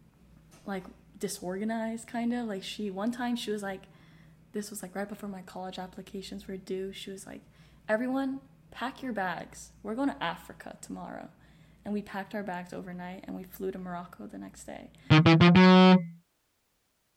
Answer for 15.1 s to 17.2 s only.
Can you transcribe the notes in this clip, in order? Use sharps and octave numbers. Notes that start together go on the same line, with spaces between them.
D#3
E3
F3
F#3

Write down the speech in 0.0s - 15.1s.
like disorganized kind of. Like she one time she was like this was like right before my college applications were due. She was like, "Everyone, pack your bags. We're going to Africa tomorrow." And we packed our bags overnight and we flew to Morocco the next day.